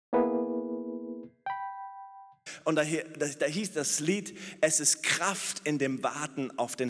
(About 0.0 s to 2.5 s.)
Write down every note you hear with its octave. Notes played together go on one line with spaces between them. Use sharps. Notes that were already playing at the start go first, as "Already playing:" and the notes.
A#3 B3 E4 G#4 B4
G5 B5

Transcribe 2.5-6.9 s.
Und da, da, da hieß das Lied, es ist Kraft in dem Warten auf den